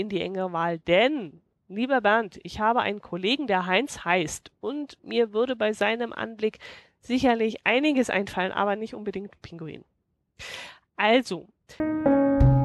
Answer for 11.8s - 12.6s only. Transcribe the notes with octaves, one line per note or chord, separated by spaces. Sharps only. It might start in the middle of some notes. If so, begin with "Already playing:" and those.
Already playing: D#4
C#4
C3